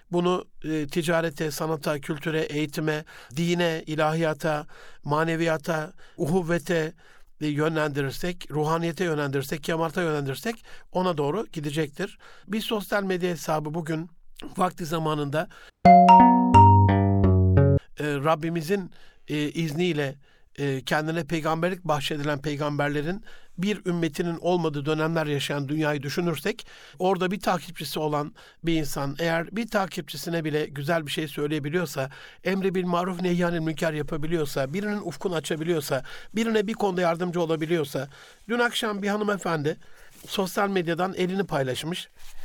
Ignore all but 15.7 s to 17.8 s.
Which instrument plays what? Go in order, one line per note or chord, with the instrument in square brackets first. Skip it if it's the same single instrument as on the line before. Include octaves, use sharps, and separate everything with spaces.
[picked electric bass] F#3 [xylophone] F5
[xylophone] A#5
[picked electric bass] B3
[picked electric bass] G2 [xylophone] A#5
[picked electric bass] G2
F#2
C#3